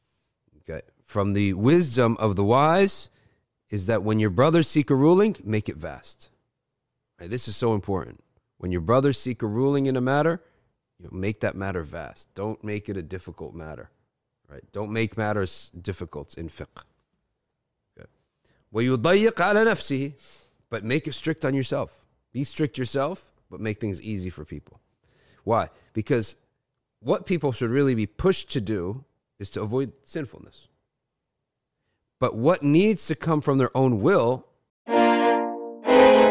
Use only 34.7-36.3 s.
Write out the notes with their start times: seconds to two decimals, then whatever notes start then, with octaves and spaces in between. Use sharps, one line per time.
34.91 A#3 D4 F4
35.86 A3 C4 D#4 G#4 B4